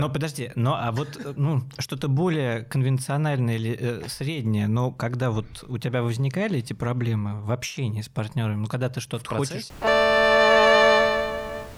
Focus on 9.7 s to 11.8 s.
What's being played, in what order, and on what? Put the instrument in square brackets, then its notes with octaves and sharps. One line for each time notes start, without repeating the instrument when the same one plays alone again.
[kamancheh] A3 D5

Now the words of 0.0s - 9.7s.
но подожди, но а вот э, ну что-то более конвенциональное или э, среднее, но когда вот у тебя возникали эти проблемы в общении с партнерами, ну когда ты что-то хочешь